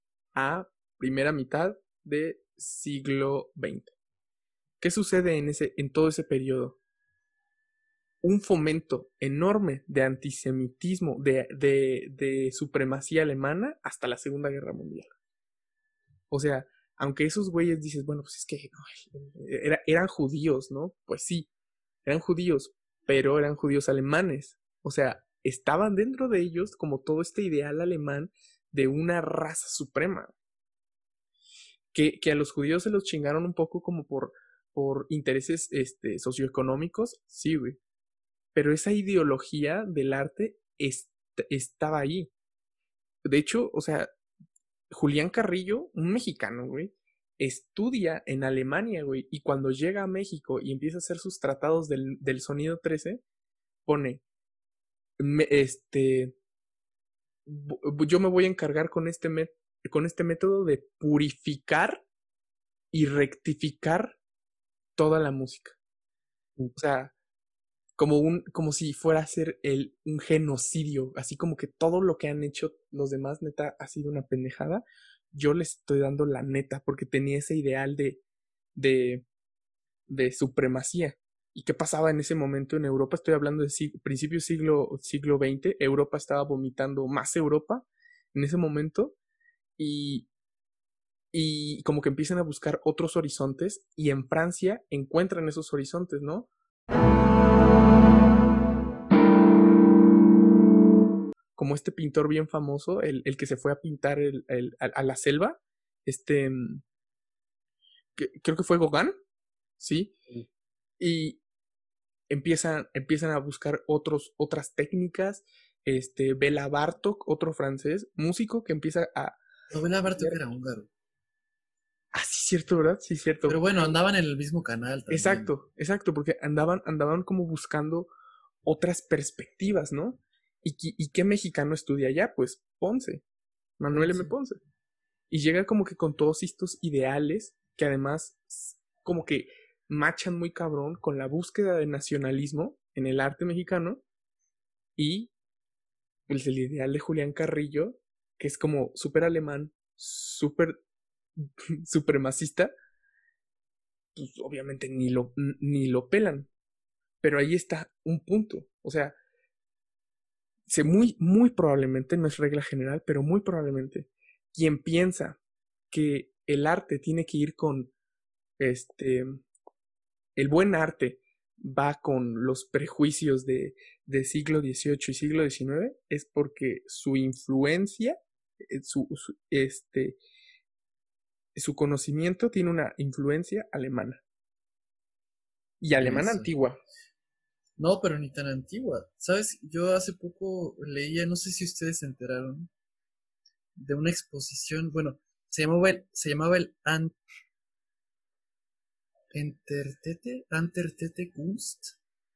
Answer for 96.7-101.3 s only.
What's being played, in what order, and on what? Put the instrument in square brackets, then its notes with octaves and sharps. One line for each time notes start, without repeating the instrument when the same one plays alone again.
[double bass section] C2 E3 A3 B3
[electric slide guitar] G3 A3 D4 E4 A#4 G5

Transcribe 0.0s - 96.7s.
a primera mitad de siglo XX. ¿Qué sucede en, ese, en todo ese periodo? Un fomento enorme de antisemitismo, de, de, de supremacía alemana hasta la Segunda Guerra Mundial. O sea, aunque esos güeyes dices, bueno, pues es que era, eran judíos, ¿no? Pues sí, eran judíos, pero eran judíos alemanes. O sea, estaban dentro de ellos como todo este ideal alemán de una raza suprema. Que, que a los judíos se los chingaron un poco como por, por intereses este, socioeconómicos, sí, güey. Pero esa ideología del arte estaba ahí. De hecho, o sea, Julián Carrillo, un mexicano, güey, estudia en Alemania, güey, y cuando llega a México y empieza a hacer sus tratados del, del sonido 13, pone, este, yo me voy a encargar con este, con este método de purificar y rectificar toda la música. O sea, como un, como si fuera a ser el, un genocidio, así como que todo lo que han hecho los demás, neta, ha sido una pendejada yo le estoy dando la neta porque tenía ese ideal de, de, de supremacía. ¿Y qué pasaba en ese momento en Europa? Estoy hablando de principio siglo, siglo XX. Europa estaba vomitando más Europa en ese momento. Y, y como que empiezan a buscar otros horizontes. Y en Francia encuentran esos horizontes, ¿no?